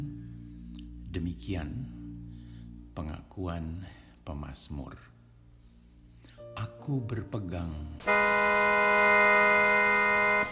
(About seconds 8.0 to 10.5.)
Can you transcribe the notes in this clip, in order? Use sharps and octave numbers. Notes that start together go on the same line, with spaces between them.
G#3 B4 D#5 F5